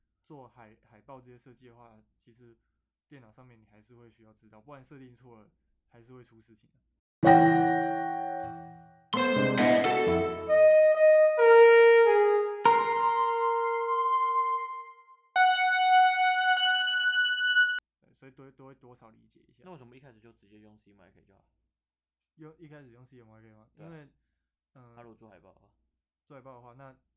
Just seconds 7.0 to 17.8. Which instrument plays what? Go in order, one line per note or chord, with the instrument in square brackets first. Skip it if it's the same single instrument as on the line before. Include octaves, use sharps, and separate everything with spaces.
[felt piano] E3 E4 C#5 F#5 G5 A#6
[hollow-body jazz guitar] A3 B3 [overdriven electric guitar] C5 C6
[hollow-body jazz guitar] C3 G#3 D4
[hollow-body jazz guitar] B3 D4 E4 [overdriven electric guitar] D#5 F#5
[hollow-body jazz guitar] F#4 [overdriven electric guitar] A4
[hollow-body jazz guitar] F2 E4
[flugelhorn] D#5
D#5
A#4
G#4
[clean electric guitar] A#4 [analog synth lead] C6
[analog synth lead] F#5
F#6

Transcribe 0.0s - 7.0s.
做海海报这些设计的话，其实电脑上面你还是会需要知道，不然设定错了还是会出事情的。